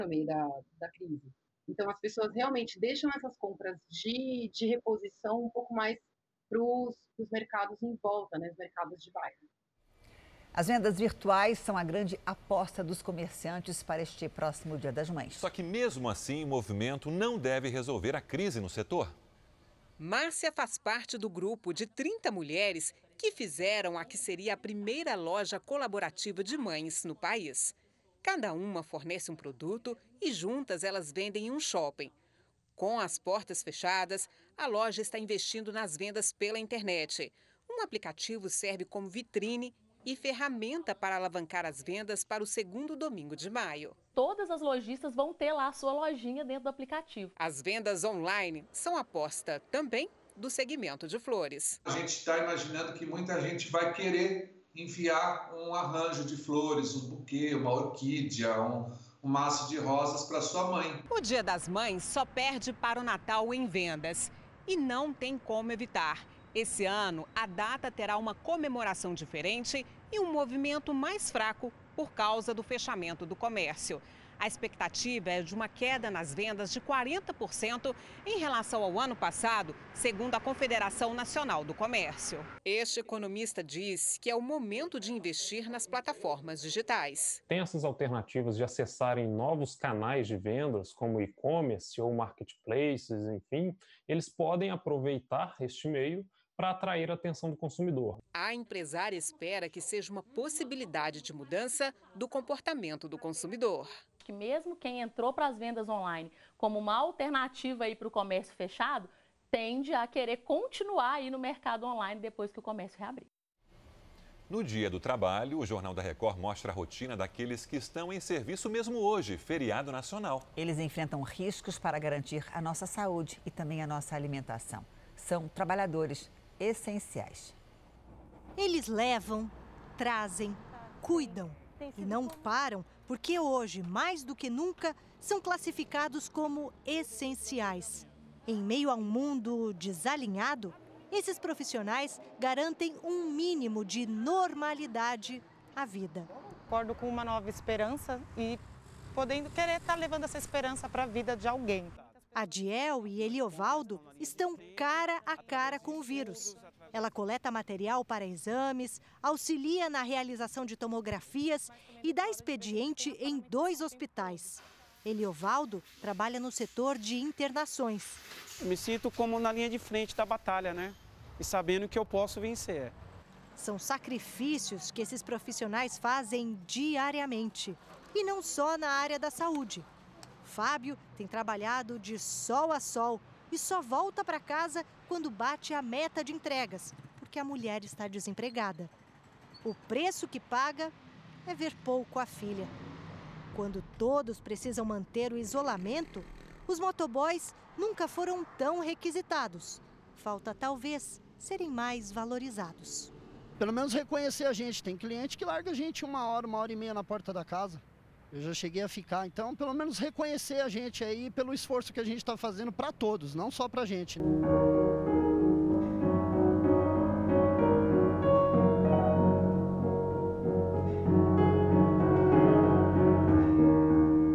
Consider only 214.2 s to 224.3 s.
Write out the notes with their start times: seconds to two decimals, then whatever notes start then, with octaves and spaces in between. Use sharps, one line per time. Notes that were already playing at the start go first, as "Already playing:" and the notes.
Already playing: D#2 D#3 F#3
214.43 D#2 C#5
214.50 A#4
214.59 C#5
214.74 D#3 F#3 A#4
215.06 D#2 G#4
215.13 A#4
215.20 G#4
215.38 D#3 F#3
215.70 G#1
216.01 F#2 F#3 C#4
216.32 G#1 F#4
216.64 F#2 F#3 C#4 D#4
216.79 D#4
216.95 G#1
217.27 F#2 F#3 C#4
217.58 G#1 A#4
217.91 F#2 F#3 C#4
218.22 F#1 C#5
218.53 F#2 F#3 A#3
218.84 F#1 D#5
218.92 F#5
219.00 D#5
219.16 F#2 F#3 A#3
219.48 F#1
219.79 F#2 F#3 A#3
220.11 F#1 A#4
220.43 F#2 F#3 A#3
220.74 F#1 G#4
221.06 F#2 D#3 F#3 C#4
221.26 F#4
221.38 F#1 G#4
221.68 F#2 D#3 F#3 C#4
222.00 F#1 F#4
222.16 F#4
222.32 F#2 D#3 F#3 C#4 G#4
222.48 D#4
222.63 F#1 F#4
222.95 F#2 D#3 F#3 C#4
223.27 D#2
223.58 D#3 A#3 C#4
223.90 D#2